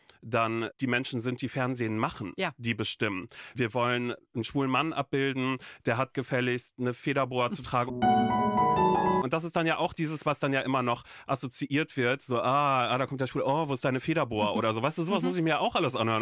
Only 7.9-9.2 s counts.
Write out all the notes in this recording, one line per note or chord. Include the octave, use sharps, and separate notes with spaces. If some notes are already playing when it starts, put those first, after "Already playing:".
Already playing: B2
A2 F#5
A2
B5
G#3
D#3 B5
F#3 A5
F#3 G#5
B5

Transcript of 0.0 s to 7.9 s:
dann die Menschen sind, die Fernsehen machen, ja. die bestimmen. Wir wollen einen schwulen Mann abbilden, der hat gefälligst eine Federboa zu tragen.